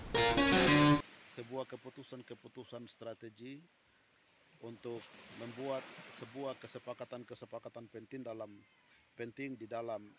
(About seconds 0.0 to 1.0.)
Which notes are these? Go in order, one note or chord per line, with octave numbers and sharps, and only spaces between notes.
F4 A#4
C#4
F#3 C4
D3